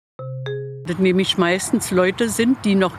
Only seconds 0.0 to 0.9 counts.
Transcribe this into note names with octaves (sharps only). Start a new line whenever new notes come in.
C3
G#4